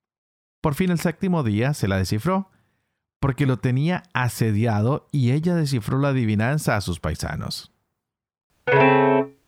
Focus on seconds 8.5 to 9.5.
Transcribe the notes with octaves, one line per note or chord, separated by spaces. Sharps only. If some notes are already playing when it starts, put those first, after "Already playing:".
C#3 A3 B3 C4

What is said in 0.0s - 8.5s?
Por fin el séptimo día se la descifró, porque lo tenía asediado y ella descifró la adivinanza a sus paisanos.